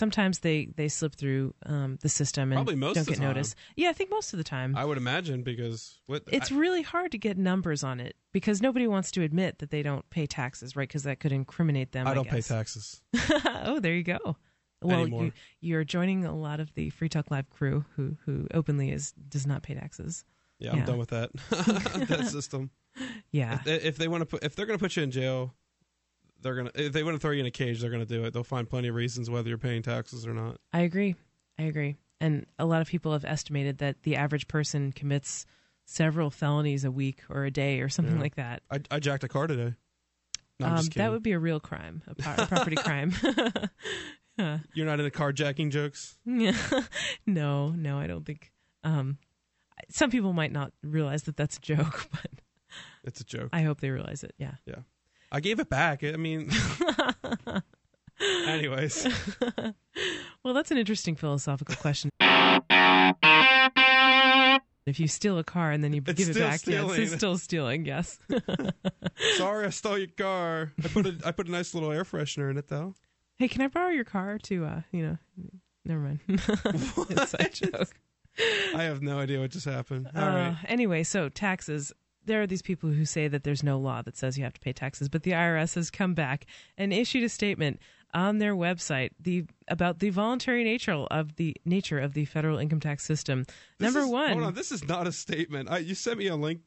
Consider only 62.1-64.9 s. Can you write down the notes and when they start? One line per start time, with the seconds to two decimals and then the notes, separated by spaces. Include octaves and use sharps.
62.21 F#2 C3
62.71 F#2
63.24 D#3
63.40 C4
63.77 C4